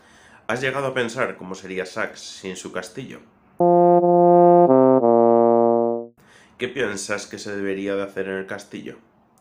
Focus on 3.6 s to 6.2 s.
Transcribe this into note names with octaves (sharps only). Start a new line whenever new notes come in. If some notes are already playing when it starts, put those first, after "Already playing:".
Already playing: F3
F3
C3
A#2